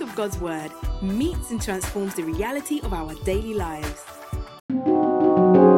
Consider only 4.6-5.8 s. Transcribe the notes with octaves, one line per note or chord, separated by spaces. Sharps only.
C4
D#4 F#4
C4
D#4 F#4
F#3
C#4 G#4 C5